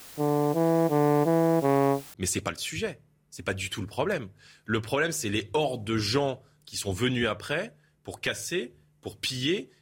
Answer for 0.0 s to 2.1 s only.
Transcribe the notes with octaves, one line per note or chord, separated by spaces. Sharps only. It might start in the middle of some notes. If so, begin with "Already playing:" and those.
D3
E3
D3
E3
C#3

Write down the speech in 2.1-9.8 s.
Mais ce n'est pas le sujet. Ce n'est pas du tout le problème. Le problème, c'est les hordes de gens qui sont venus après pour casser, pour piller,